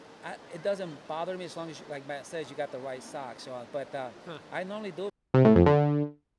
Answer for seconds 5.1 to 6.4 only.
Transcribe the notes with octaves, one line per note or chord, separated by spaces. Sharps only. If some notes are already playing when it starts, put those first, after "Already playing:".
C3
A2
F2
D3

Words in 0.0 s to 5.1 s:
I, it doesn't bother me as long as, you, like Matt says, you got the right socks on. But uh, I normally do